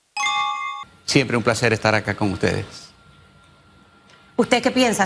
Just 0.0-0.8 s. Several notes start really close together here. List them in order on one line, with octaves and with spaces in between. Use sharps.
G#5 C#6 C7 D6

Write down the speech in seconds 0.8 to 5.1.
siempre un placer estar acá con ustedes. ¿Usted qué piensa?